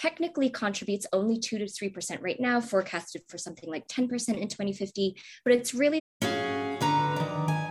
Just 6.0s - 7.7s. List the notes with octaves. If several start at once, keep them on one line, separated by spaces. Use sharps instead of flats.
C#4 F#4 G#4 F5
D3 B4 A#5
D#3 D5
G#5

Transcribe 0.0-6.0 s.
technically contributes only 2 to 3% right now, forecasted for something like 10% in 2050. But it's really